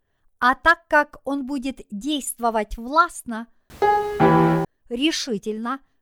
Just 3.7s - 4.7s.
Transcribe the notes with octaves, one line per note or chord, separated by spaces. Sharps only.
G#4
D#2 E3 G4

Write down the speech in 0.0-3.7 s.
А так как он будет действовать властно,